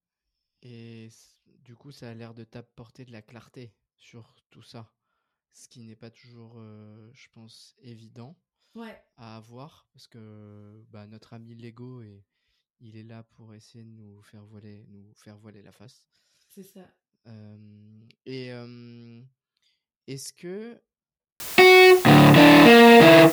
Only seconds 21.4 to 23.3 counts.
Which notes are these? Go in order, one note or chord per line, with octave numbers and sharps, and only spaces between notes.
F#4
A2 D3
E3 D4
A#3
D#3 E4